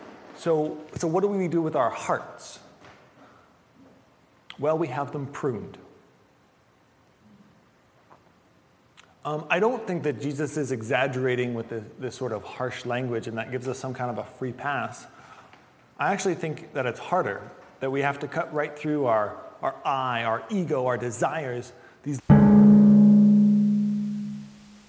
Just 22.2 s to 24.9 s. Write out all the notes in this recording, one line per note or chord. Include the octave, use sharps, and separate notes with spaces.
D3 G#3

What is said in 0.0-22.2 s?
So, so what do we do with our hearts? Well, we have them pruned. Um, I don't think that Jesus is exaggerating with this, this sort of harsh language and that gives us some kind of a free pass. I actually think that it's harder, that we have to cut right through our, our I, our ego, our desires, these